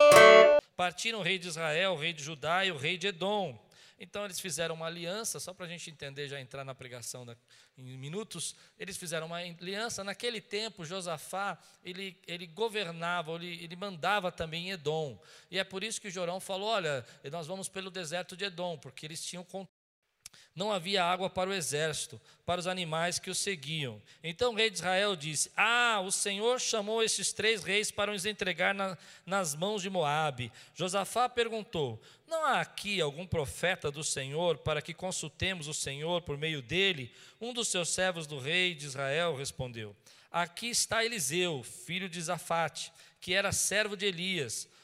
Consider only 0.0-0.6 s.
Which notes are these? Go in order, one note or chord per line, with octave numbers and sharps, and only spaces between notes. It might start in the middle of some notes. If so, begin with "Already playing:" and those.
Already playing: D4
F#3 A3